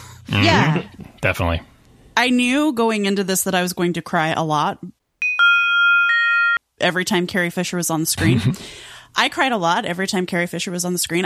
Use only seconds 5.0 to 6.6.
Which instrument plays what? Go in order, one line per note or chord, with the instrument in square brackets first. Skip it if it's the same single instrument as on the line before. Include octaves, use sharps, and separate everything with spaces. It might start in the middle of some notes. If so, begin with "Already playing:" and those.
[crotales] D#7
F6
A#6